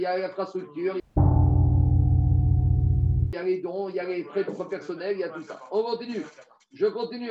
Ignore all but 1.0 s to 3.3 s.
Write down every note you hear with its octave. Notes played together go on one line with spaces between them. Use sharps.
F#1 B1 F2 D3